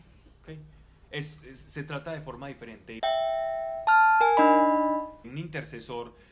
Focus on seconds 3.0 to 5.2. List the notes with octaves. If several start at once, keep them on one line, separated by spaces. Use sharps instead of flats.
E5 G5
A5 F6
A#4 G#5
D4 D#4 D#5 B5